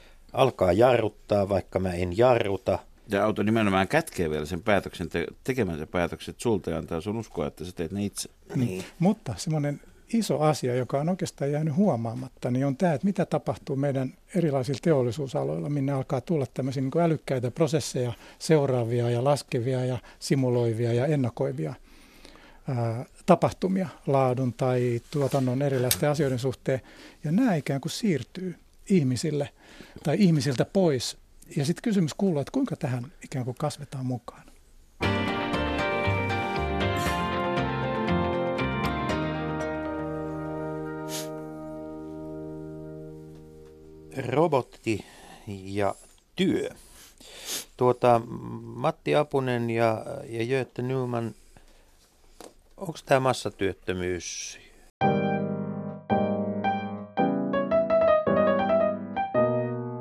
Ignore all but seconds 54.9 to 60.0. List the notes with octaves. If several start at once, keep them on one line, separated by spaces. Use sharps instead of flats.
G#2 D#3 G3 B3 G5
G#2 G3 A#3 G5
G5
C#3 E3 G3 B3 G5
C#5
E5
E5
E5
D#5
G#2 E3 G3 B3 C#5
D#5
C#5
G5
E5
D#5
G5
B2 A#3 D#5